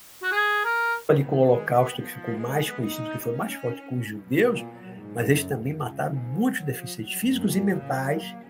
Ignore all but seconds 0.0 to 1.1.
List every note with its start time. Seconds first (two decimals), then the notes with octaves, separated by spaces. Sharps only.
0.23 F#4
0.32 G#4
0.65 A#4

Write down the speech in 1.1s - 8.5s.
ali com o Holocausto, que ficou mais conhecido, que foi mais forte com os judeus, mas eles também mataram muitos deficientes físicos e mentais,